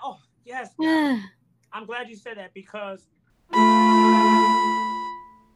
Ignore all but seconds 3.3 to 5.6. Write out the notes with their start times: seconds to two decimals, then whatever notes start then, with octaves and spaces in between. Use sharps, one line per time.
3.54 A3 F4 B5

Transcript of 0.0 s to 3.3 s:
Oh, yes. I'm glad you said that because